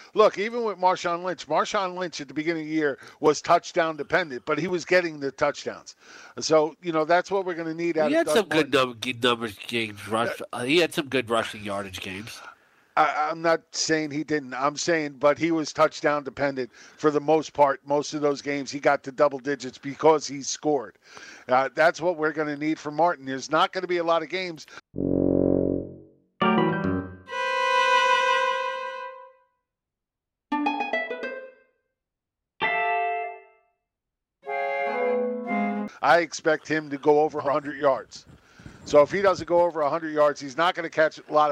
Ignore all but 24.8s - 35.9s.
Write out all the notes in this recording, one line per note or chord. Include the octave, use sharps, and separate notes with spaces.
F#1
F#3 A3 G4 A#4 D5
E3 G3 F#4 B5
G6
F#2
B4 C5
D4
G#5
G#5
E5
B4
C5
G4 A4 E5 F5
G#4 C#5 F5 G5
A3 B3
G#3 C4 F5